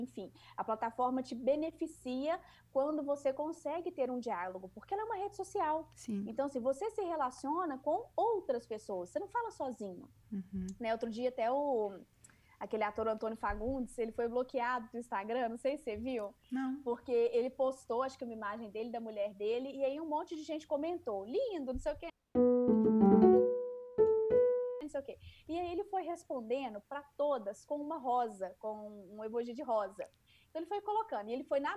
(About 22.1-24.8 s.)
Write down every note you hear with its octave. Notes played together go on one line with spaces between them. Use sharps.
B3
A3
A3
G3
A3
F#4
B4
A4
B4